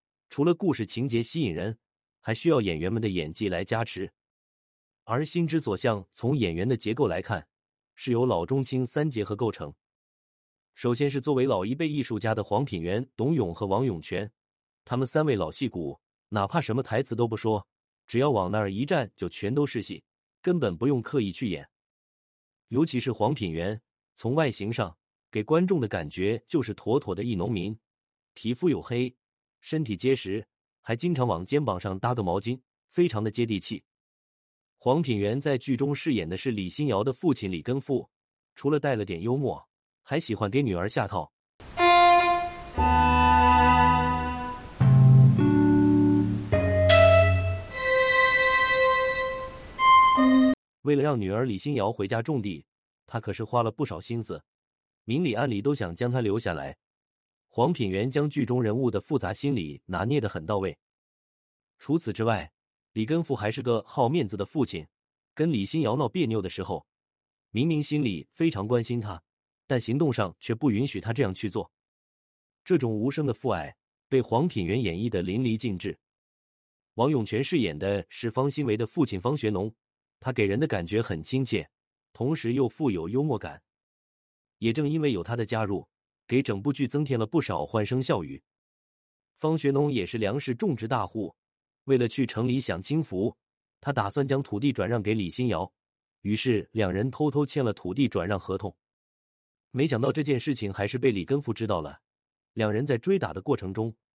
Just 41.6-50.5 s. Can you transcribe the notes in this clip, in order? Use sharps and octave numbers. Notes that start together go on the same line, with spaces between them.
F4
D#2 B3 A5
A2 C3 F#3 A3
D4 F#4
F#2 C#4 G#4 D#5
E5
C5 B6
C6
C4 D#5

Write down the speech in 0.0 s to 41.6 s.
除了故事情节吸引人，还需要演员们的演技来加持。而心之所向，从演员的结构来看，是由老中青三结合构成。首先是作为老一辈艺术家的黄品源、董勇和王永全，他们三位老戏骨，哪怕什么台词都不说。只要往那儿一站，就全都是戏，根本不用刻意去演。尤其是黄品源，从外形上给观众的感觉就是妥妥的一农民，皮肤黝黑，身体结实，还经常往肩膀上搭个毛巾，非常的接地气。黄品源在剧中饰演的是李新瑶的父亲李根富，除了带了点幽默，还喜欢给女儿下套。